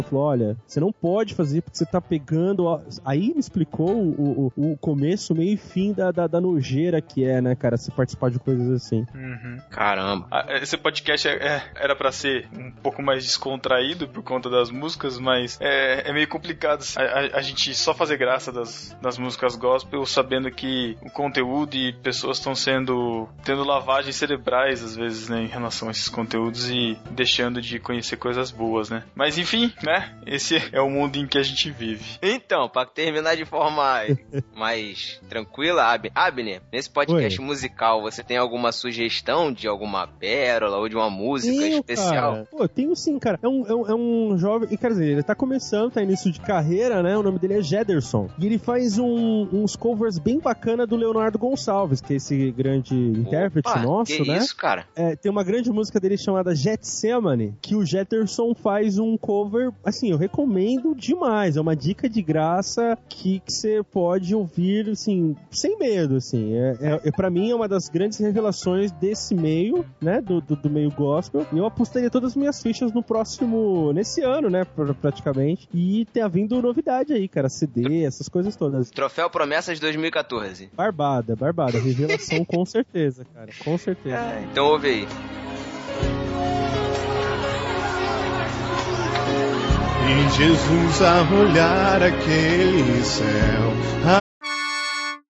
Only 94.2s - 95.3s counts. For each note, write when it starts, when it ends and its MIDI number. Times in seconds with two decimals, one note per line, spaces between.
94.43 95.12 62
94.43 95.12 85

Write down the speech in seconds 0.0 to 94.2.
falou: olha, você não pode fazer porque você tá pegando. a-" Aí me explicou o, o, o começo, meio e fim da, da, da nojeira que é, né, cara, se participar de coisas assim. Uhum. Caramba. Ah, Esse podcast é- é- era pra ser um pouco mais descontraído por conta das músicas, mas é, é meio complicado a, a- a gente só fazer graça das, das músicas gospel, sabendo que o conteúdo e pessoas estão sendo tendo lavagens cerebrais às vezes, né, em relação a esses conteúdos e deixando de conhecer coisas boas, né? Mas enfim, né? Esse é o mundo em que a gente vive. Então, pra terminar de forma mais tranquila, Ab- Abner, nesse podcast musical, você tem alguma sugestão de alguma pérola ou de uma música Tenho, especial? Cara. Pô, tenho sim, cara. É um, é, um, é um jovem. E quer dizer, ele tá começando, tá início de carreira, né? O nome dele é Jederson. E ele faz um- uns covers bem bacana do Leonardo Gonçalves, que é esse grande intérprete Opa, nosso, que né? isso, cara? É, tem uma grande música dele chamada Que o Jetterson faz um cover, assim, eu recomendo demais. É uma dica de graça que você pode ouvir, assim, sem medo, assim. É, é, é, pra mim é uma das grandes revelações desse meio, né, do, do, do meio gospel. E eu apostaria todas as minhas fichas no próximo, nesse ano, né, pr- praticamente. E tem vindo novidade aí, cara, CD, essas coisas todas. Troféu Promessas 2014. Barbada, barbada. Revelação com certeza, cara, com certeza. Então ouve aí. Em Jesus olhar aquele céu